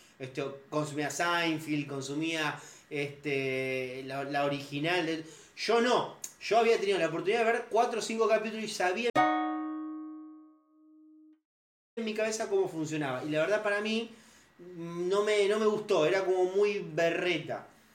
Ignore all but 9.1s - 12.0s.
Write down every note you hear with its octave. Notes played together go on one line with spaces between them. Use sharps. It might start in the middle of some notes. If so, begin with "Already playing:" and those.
D#4 C#5 F#5